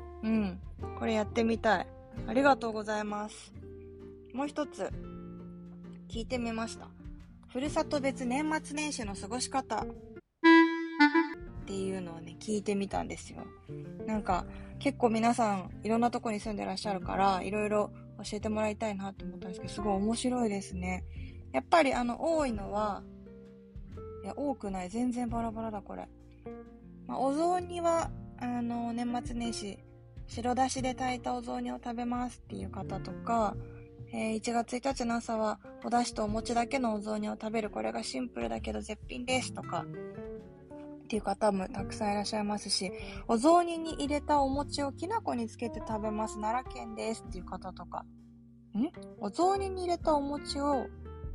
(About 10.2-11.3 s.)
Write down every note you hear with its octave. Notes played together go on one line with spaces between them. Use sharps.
E4
D4
E4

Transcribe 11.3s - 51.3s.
っていうのをね、聞いてみたんですよ。なんか、結構皆さん、いろんなとこに住んでらっしゃるから、いろいろ教えてもらいたいなと思ったんですけど、すごい面白いですね。やっぱりあの、多いのは、いや、多くない。全然バラバラだ、これ。まあ、お雑煮は、あの、年末年始、白だしで炊いたお雑煮を食べますっていう方とか、えー、1月1日の朝は、お出汁とお餅だけのお雑煮を食べる。これがシンプルだけど絶品ですとか、っていう方もたくさんいらっしゃいますし、お雑煮に入れたお餅をきな粉につけて食べます。奈良県ですっていう方とか。ん？お雑煮に入れたお餅を